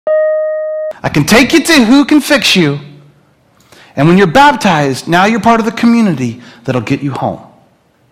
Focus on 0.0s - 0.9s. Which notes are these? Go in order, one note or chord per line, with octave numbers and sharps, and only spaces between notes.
D#5